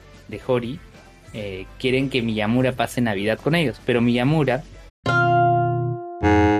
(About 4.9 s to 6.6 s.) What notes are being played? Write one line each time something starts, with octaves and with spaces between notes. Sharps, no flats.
B2 D#3 C4 F4 F5
F2 G#2